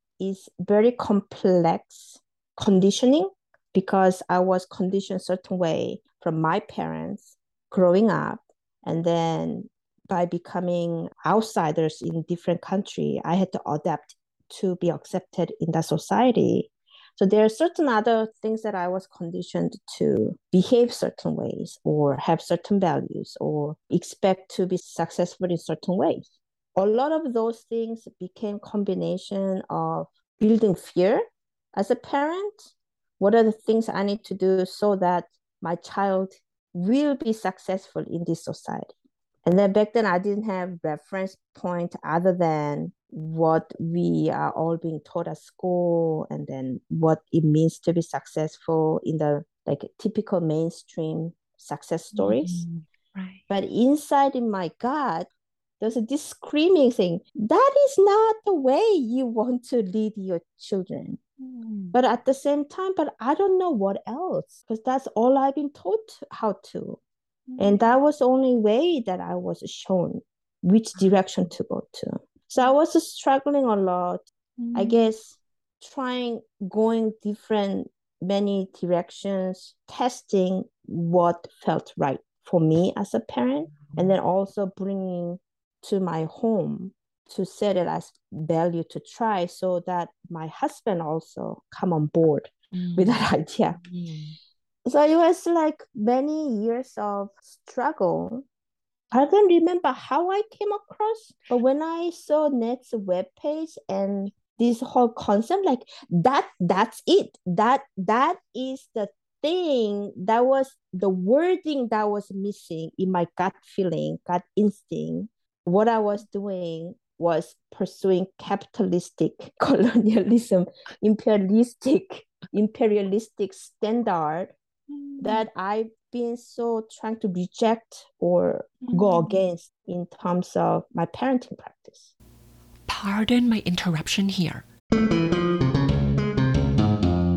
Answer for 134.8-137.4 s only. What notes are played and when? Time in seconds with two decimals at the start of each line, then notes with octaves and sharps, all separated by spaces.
134.92 A3
135.11 E3
135.32 F3
135.61 C3
135.74 C#3
135.89 C#2
136.18 G#3
136.37 C3
136.54 C#2
136.78 G#2
137.03 F2